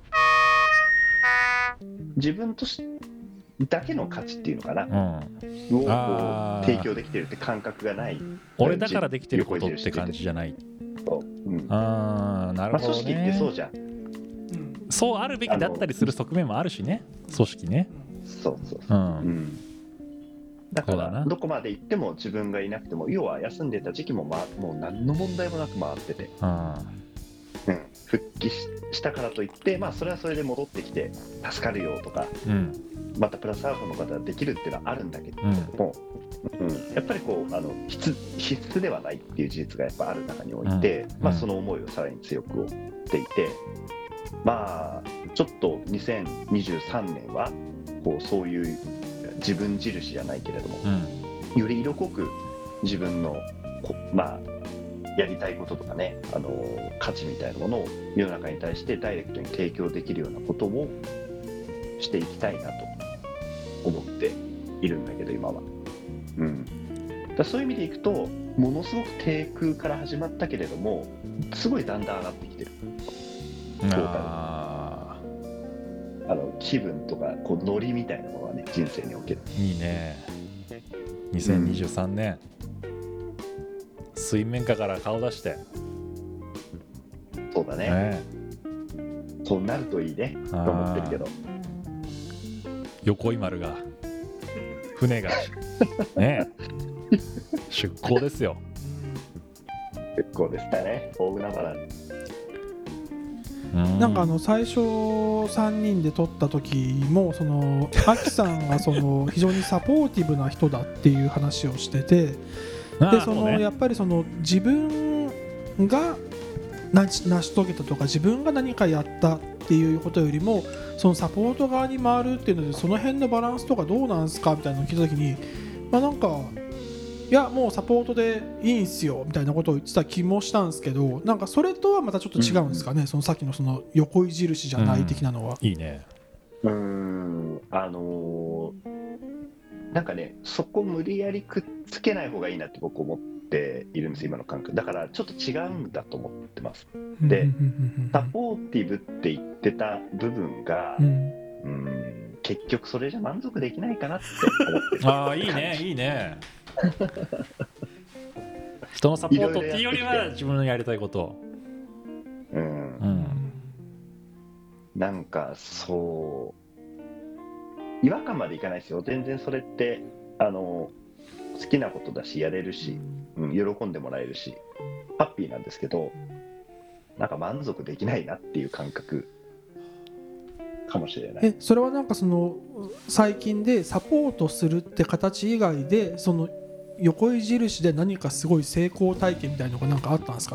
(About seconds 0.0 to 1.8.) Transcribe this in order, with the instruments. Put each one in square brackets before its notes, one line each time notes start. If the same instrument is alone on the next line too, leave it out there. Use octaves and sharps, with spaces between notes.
[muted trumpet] D#5 [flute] C#6
[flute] A#6
[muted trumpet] B3